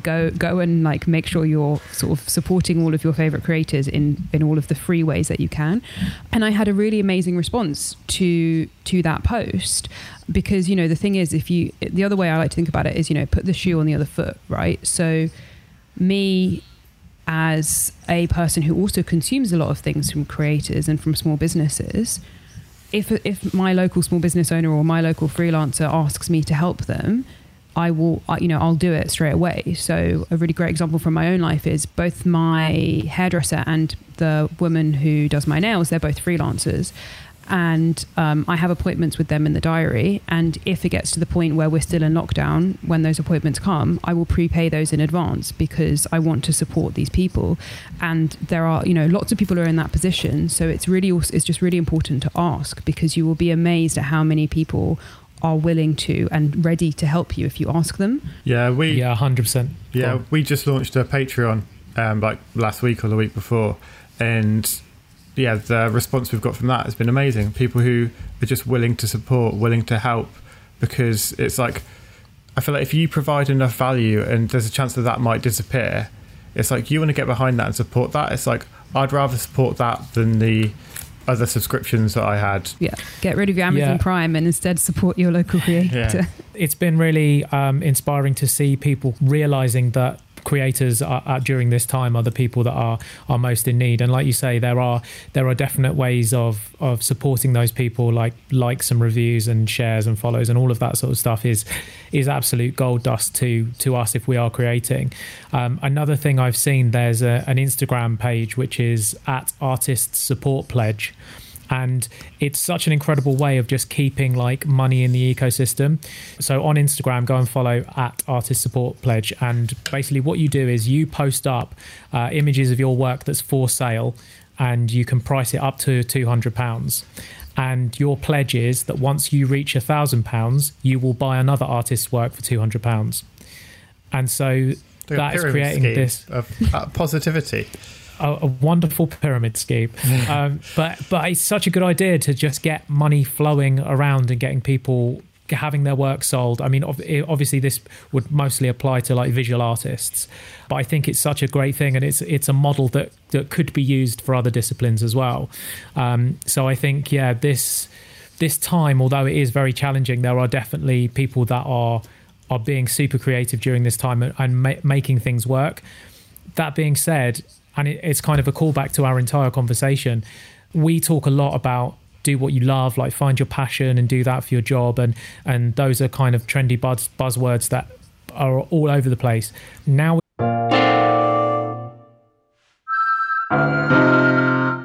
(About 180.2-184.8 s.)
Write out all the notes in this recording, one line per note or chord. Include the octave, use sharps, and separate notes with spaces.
A#2 D5 F5
C4 D#4 A4 D5 F5 F#5
E6 G6
A1 D2 F6
C3 F3 D#4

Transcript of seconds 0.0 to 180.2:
go go and like make sure you're sort of supporting all of your favorite creators in in all of the free ways that you can. And I had a really amazing response to to that post because you know the thing is, if you the other way I like to think about it is you know put the shoe on the other foot, right? So me as a person who also consumes a lot of things from creators and from small businesses if if my local small business owner or my local freelancer asks me to help them, I will, you know, I'll do it straight away. So a really great example from my own life is both my hairdresser and the woman who does my nails. They're both freelancers, and um, I have appointments with them in the diary. And if it gets to the point where we're still in lockdown, when those appointments come, I will prepay those in advance because I want to support these people. And there are, you know, lots of people are in that position. So it's really, it's just really important to ask because you will be amazed at how many people are willing to and ready to help you if you ask them. Yeah, we yeah, hundred percent. Yeah, we just launched a Patreon um, like last week or the week before, and yeah, the response we've got from that has been amazing. People who are just willing to support, willing to help, because it's like I feel like if you provide enough value and there's a chance that that might disappear, it's like you want to get behind that and support that. It's like I'd rather support that than the other subscriptions that I had. Yeah, get rid of your Amazon yeah. Prime and instead support your local creator. Yeah. It's been really um, inspiring to see people realizing that creators are, are, during this time are the people that are are most in need. And like you say, there are there are definite ways of of supporting those people, like likes and reviews and shares and follows and all of that sort of stuff is is absolute gold dust to to us if we are creating. Um, another thing I've seen there's a, an Instagram page which is at Artist Support Pledge and it's such an incredible way of just keeping like money in the ecosystem. So on instagram go and follow at artist support pledge. And basically what you do is you post up uh, images of your work that's for sale and you can price it up to 200 pounds. And your pledge is that once you reach a thousand pounds you will buy another artist's work for 200 pounds. And so that is creating this of uh, positivity a, a wonderful pyramid scheme. um, but but it's such a good idea to just get money flowing around and getting people having their work sold. I mean, obviously this would mostly apply to like visual artists, but I think it's such a great thing, and it's it's a model that that could be used for other disciplines as well. Um, so I think yeah, this this time, although it is very challenging, there are definitely people that are are being super creative during this time and, and ma- making things work. That being said, and it, it's kind of a callback to our entire conversation. We talk a lot about do what you love, like find your passion and do that for your job, and and those are kind of trendy buzz buzzwords that are all over the place. Now